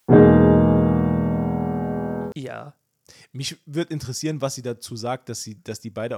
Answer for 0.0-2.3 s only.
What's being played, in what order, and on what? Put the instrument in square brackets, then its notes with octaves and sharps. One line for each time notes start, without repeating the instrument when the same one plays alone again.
[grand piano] E2 B2 G#3 A#3 D#4